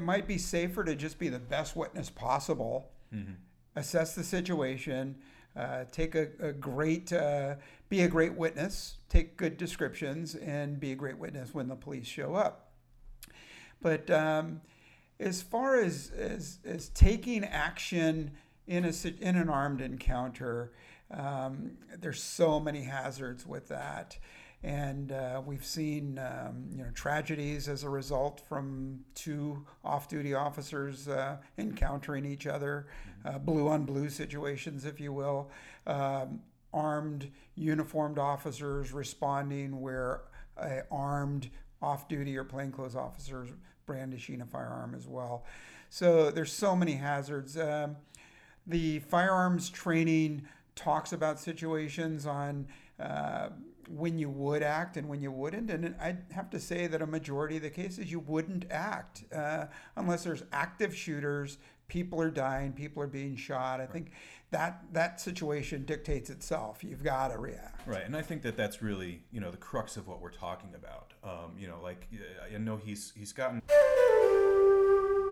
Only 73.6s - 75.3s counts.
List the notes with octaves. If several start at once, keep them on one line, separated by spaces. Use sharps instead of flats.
D5
C5
B4
A4
G4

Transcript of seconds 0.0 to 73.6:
might be safer to just be the best witness possible, mm-hmm. assess the situation. Uh, take a, a great, uh, be a great witness, take good descriptions, and be a great witness when the police show up. But um, as far as, as, as taking action in a in an armed encounter. Um, there's so many hazards with that, and uh, we've seen um, you know tragedies as a result from two off-duty officers uh, encountering each other, uh, blue on blue situations, if you will. Um, armed uniformed officers responding where armed off-duty or plainclothes officers brandishing a firearm as well. So there's so many hazards. Um, the firearms training talks about situations on uh, when you would act and when you wouldn't. And I'd have to say that a majority of the cases you wouldn't act uh, unless there's active shooters, people are dying, people are being shot. I right. think that that situation dictates itself. You've got to react. Right, and I think that that's really you know the crux of what we're talking about. Um, you know, like I know he's he's gotten